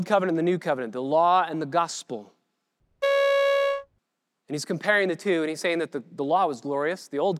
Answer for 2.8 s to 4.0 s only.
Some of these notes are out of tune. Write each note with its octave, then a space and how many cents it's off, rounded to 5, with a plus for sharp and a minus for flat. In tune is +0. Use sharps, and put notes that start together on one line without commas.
C#5 +5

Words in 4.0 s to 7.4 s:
And he's comparing the two, and he's saying that the, the law was glorious, the old